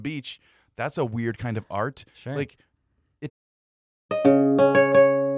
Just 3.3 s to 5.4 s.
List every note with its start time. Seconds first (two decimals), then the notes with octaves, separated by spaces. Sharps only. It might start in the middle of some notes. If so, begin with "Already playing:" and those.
4.11 D#5
4.25 C#3
4.58 C#4
4.75 C#5
4.94 C#5